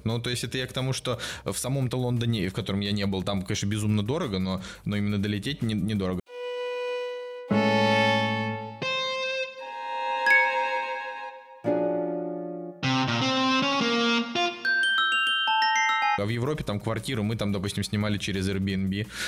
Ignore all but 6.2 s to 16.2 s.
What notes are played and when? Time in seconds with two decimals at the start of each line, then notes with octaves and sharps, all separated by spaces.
6.31 B4
7.51 A2 G#3 A3 C#4 A4
8.83 C5
9.64 C5 G#5 A#5
10.26 G#6 C#7
11.64 F3 C#4 D4 F#4 G#4
12.84 C3
13.08 A#2
13.22 C4
13.62 C#4
13.81 A#3
14.36 F4
14.65 G6
14.83 G7
14.98 E6
15.12 F7
15.27 G7
15.47 A5
15.62 A#6
15.76 C7
15.89 E6
16.02 G#5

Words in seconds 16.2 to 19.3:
Не а в Европе там квартиру мы там, допустим, снимали через Airbnb.